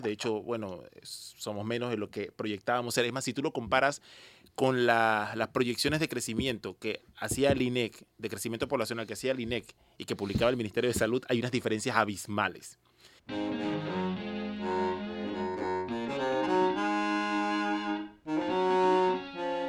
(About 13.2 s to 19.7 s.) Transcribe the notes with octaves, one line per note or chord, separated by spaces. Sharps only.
G#2 C4
A#3
G#2
F3
G#2 D#3
F#2 F3
F#3
F2 G#3
F#2
F2
G#2
F#2
G#2
F#2
A#2 A#3
C#3 C4
C3
D#4
G#3
F#3
D#4
C#4
D#4
G#3
D#3
F3 D#4
F#3 C#4
C#4
D#4
F4
C4
C#4
F3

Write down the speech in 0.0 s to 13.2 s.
De hecho, bueno, somos menos de lo que proyectábamos ser. Es más, si tú lo comparas con las proyecciones de crecimiento que hacía el INEC, de crecimiento poblacional que hacía el INEC y que publicaba el Ministerio de Salud, hay unas diferencias abismales.